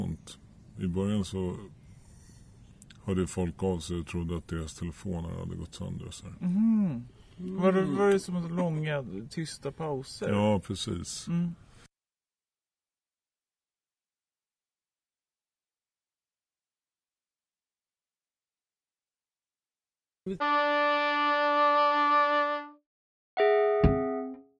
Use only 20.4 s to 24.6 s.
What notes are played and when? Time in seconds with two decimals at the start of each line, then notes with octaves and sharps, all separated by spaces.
20.41 D4 D5
23.37 G#4 E5 F#5
23.84 C4